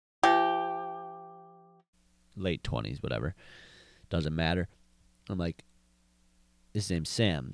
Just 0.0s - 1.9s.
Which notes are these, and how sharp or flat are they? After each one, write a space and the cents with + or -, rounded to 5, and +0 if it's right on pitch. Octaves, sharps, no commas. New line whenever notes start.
F3 -40 G4 +0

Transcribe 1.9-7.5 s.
late twenties, whatever. Doesn't matter. I'm like, his name's Sam.